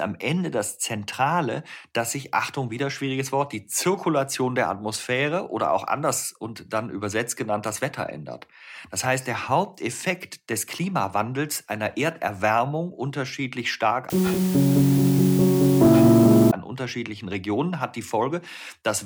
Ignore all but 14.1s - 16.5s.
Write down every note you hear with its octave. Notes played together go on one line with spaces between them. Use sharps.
F#3
F#3
C#3
C#3
F#3
F#3
F#3
C#3
A#2 E4
A#2
G#3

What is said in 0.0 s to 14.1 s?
am Ende das Zentrale, dass sich, Achtung, wieder schwieriges Wort, die Zirkulation der Atmosphäre oder auch anders und dann übersetzt genannt das Wetter ändert. Das heißt, der Haupteffekt des Klimawandels einer Erderwärmung unterschiedlich stark